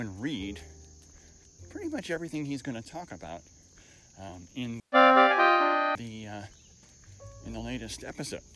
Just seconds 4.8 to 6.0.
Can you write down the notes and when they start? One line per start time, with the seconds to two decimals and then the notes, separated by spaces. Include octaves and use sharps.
4.93 C4 D5 F5
5.16 G4 D5 F5
5.30 G#5
5.37 F4 D#5 G5
5.60 D4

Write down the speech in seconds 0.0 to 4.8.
and read pretty much everything he's going to talk about um, in